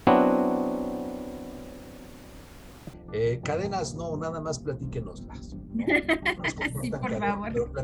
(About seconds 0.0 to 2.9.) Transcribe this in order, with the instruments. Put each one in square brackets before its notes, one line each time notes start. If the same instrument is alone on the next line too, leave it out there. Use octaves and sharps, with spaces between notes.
[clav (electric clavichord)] F#3 B3 C4 D4 E4 F#4